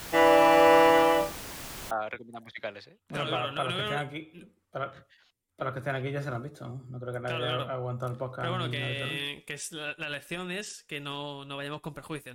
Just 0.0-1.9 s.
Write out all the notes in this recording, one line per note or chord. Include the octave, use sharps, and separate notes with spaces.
E3 D4 B4 D5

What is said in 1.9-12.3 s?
va a recomendar musicales, ¿eh? Bueno, para, para los que estén aquí, para, para los que estén aquí ya se lo han visto. ¿no? No creo que nadie Claro, haya aguantado el podcast. Pero bueno, que, que es la, la lección es que no, no vayamos con prejuicios,